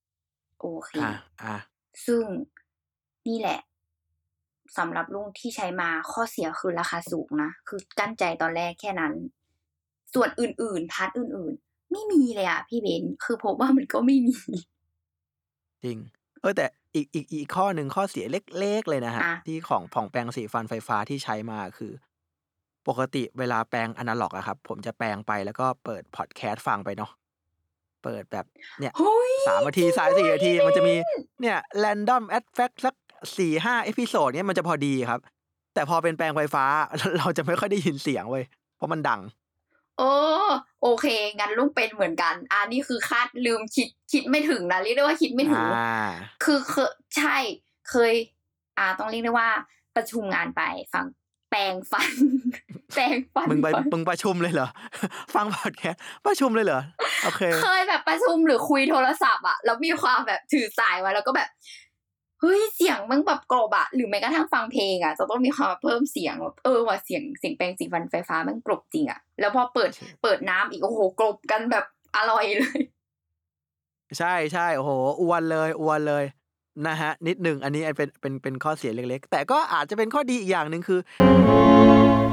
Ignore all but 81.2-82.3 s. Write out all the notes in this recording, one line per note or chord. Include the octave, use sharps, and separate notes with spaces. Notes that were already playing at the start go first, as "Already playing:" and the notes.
Already playing: F#2 C#3 C4
A2 A3 C#4 F4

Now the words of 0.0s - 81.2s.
โอเคอ่าอ่าซึ่งนี่แหละสำหรับลุงที่ใช้มาข้อเสียคือราคาสูงนะ คือกลั้นใจตอนแรกแค่นั้น ส่วนอื่นๆ part อื่น ๆ ไม่มีเลยอะพี่เบนคือพบว่ามันก็ไม่มี จริงเออแต่อีกอีกอีกข้อหนึ่งข้อเสียเล็กๆเลยนะฮะอะที่ของผ่องแปรงสีฟันไฟฟ้าที่ใช้มาคือปกติเวลาแปรงอนาล็อกอะครับ ผมจะแปรงไปแล้วก็เปิดพอดแคสต์ฟังไปเนาะเปิดแบบเนี่ยเฮ้ยสามนาทีสายสี่นาที มันจะมีเนี่ยแรนดอมแอดแฟกสักสี่ห้าเอพิโซดเนี่ยมันจะพอดีครับแต่พอเป็นแปลงไฟฟ้าเราจะไม่ค่อยได้ยินเสียงเว้ยเพราะมันดังโอ้โอเคงั้นลุงเป็นเหมือนกัน อ่านี่คือคาดลืมคิดคิดไม่ถึงนะเรียกได้ว่าคิดไม่ถึงอ่าคือเคยใช่เคยอ่า ต้องเรียกได้ว่าประชุมงานไปฟังแปลงฟันแปลงฟันมึงไปก่อนมึงประชุมเลยเหรอฟังพอดแคสต์ประชุมเลยเหรอโอเค เคยแบบประชุมหรือคุยโทรศัพท์อะแล้วมีความแบบถือสายไว้แล้วก็แบบเฮ้ยเสียงมันแบบกรบอะหรือแม้กระทั่งฟังเพลงอะจะต้องมีความเพิ่มเสียงแบบเออว่าเสียงเสียงแปลงสีฟันไฟฟ้ามันกรบจริงอะแล้วพอเปิดใช่เปิดน้ำอีกโอ้โหกรบกันแบบอร่อยเลยใช่ใช่โอ้โหอวนเลยอวนเลยนะฮะนิดหนึ่งอันนี้เป็นเป็นเป็นข้อเสียเล็ก ๆ แต่ก็อาจจะเป็นข้อดีอีกอย่างหนึ่งคือ